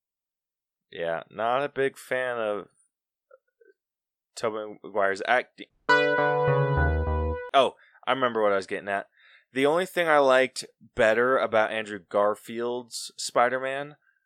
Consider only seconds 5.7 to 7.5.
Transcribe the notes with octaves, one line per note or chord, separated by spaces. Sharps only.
D3 B4
D3
C#3
D#2
D#2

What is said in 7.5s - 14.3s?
Oh, I remember what I was getting at. The only thing I liked better about Andrew Garfield's Spider Man